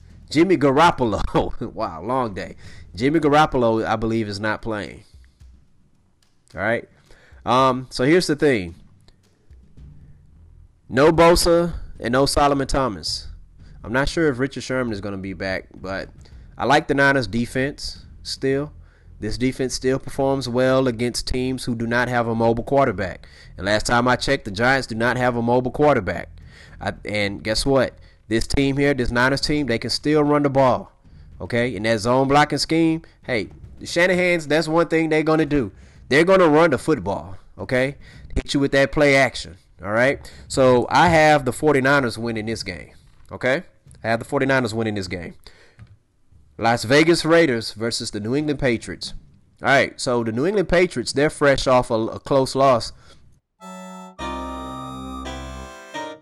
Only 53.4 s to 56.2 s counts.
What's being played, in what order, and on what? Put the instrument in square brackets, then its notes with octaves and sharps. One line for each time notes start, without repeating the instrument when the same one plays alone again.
[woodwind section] F#3 [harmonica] E5 A5
[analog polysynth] C2 [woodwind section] C4 [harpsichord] D#4 F4 D5 [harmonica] D6 D#6
[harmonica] G3 C5 [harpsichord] B3 E4 G4
[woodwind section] F#2 A2 A4 [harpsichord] D4 D#4 A#4